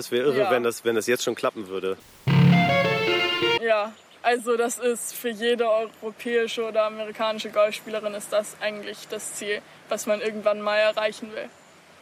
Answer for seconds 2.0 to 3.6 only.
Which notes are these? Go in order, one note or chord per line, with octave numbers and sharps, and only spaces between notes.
C#3 F3
F5
C#5
A4
F4
A#4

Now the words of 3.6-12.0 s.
Ja, also das ist für jede europäische oder amerikanische Golfspielerin ist das eigentlich das Ziel, was man irgendwann mal erreichen will.